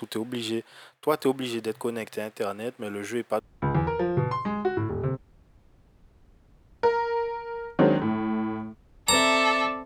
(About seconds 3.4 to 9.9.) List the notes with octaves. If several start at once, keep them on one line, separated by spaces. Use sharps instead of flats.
C#2
E2
A#4
F3
B2
C6
G#3
F#4
A2
D#1
C3
A#4
D#3 F#3 G#3 C4 D4
A2
C4 A4 D5 E5 A#5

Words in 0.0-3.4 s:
où tu es obligé, toi tu es obligé d'être connecté à Internet, mais le jeu n'est pas